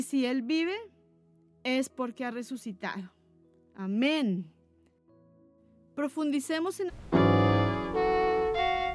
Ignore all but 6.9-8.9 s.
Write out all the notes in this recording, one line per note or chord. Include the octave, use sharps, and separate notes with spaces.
G#2 E3 F#3 C#4 G#4 D5
F#4 A4
F#4 F5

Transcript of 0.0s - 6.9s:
si Él vive, es porque ha resucitado. Amén. Profundicemos en